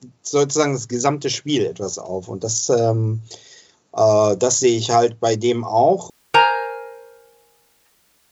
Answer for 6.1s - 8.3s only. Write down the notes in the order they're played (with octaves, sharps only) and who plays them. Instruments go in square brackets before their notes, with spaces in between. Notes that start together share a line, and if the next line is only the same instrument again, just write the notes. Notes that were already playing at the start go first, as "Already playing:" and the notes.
[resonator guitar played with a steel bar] A#4 C5 G#5 A#5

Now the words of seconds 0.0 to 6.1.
sozusagen das gesamte Spiel etwas auf. Und das, ähm, äh, das sehe ich halt bei dem auch.